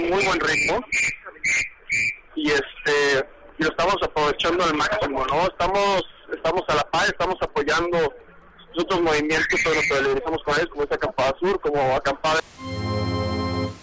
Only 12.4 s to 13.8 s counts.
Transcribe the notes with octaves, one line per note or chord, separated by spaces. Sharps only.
F2 G#2 C4 C6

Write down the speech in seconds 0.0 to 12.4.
un muy buen ritmo. Y este y lo estamos aprovechando al máximo, ¿no? Estamos estamos a la par, estamos apoyando otros movimientos los que liderizamos con ellos, como es Acampada Sur, como Acampada